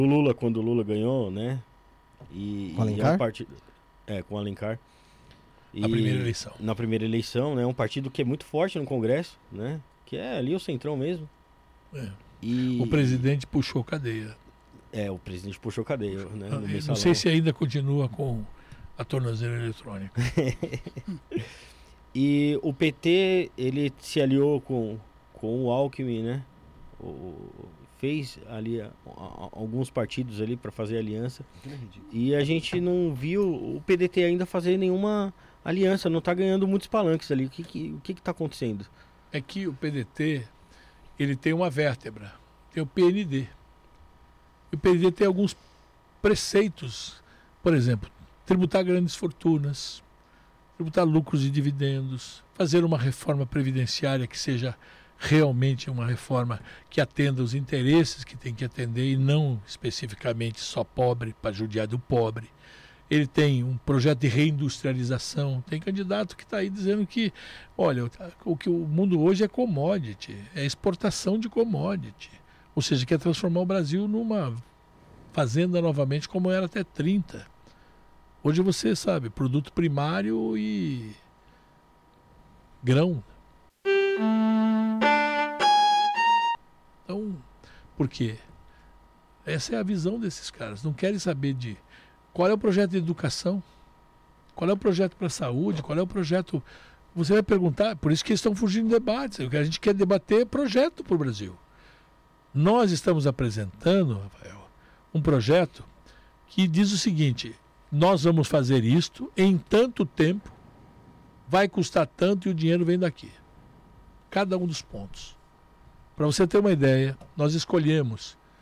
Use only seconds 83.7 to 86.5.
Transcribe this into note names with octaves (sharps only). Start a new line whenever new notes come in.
G4
A3
D4
G#5
A#5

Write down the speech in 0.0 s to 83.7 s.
Lula quando o Lula ganhou, né? E, Com e é Alencar? um partido. É, com o Alencar. Na E- primeira eleição. Na primeira eleição, né? Um partido que é muito forte no Congresso, né? Que é ali o centrão mesmo. É. E, O presidente puxou cadeia. É, o presidente puxou cadeia, né? Ah, não sei se ainda continua com a tornozeleira eletrônica. E o PT, ele se aliou com, com o Alckmin, né? O- fez ali a- a- alguns partidos ali para fazer aliança. E a gente não viu o PDT ainda fazer nenhuma aliança, não tá ganhando muitos palanques ali. O que que, o que, que tá acontecendo? É que o PDT ele tem uma vértebra, tem o PND. E o PND tem alguns preceitos, por exemplo, tributar grandes fortunas, tributar lucros e dividendos, fazer uma reforma previdenciária que seja realmente uma reforma que atenda os interesses que tem que atender e não especificamente só pobre para judiar do pobre. Ele tem um projeto de reindustrialização. Tem candidato que está aí dizendo que, olha, o que o mundo hoje é commodity, é exportação de commodity. Ou seja, quer transformar o Brasil numa fazenda novamente como era até 30. Hoje você sabe, produto primário e grão.